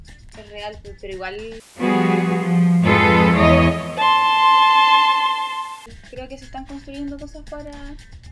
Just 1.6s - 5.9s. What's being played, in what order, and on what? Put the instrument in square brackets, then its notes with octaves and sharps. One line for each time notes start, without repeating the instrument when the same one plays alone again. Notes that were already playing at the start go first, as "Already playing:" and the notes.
[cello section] F3 G3 B3 F#4 G#4
F3
F2 G#2 F4 G#4 A4 B4
E2 E4 C#5 D#5
[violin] A5 C6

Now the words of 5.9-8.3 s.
creo que se están construyendo cosas para,